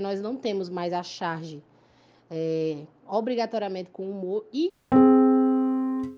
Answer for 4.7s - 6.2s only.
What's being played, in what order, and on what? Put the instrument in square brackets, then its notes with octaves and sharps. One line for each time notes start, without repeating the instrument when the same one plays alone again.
[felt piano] C4 G#4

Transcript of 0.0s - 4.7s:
nós não temos mais a charge é, obrigatoriamente com humor e